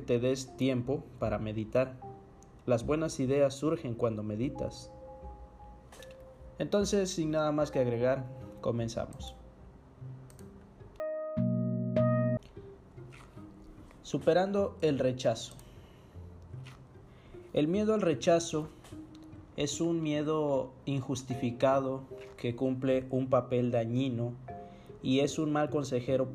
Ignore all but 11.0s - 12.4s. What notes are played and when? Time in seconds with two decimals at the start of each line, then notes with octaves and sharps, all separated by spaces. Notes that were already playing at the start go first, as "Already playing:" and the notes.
Already playing: D#5
11.37 B2 F#3 A#3
11.96 B2 A#3 D#5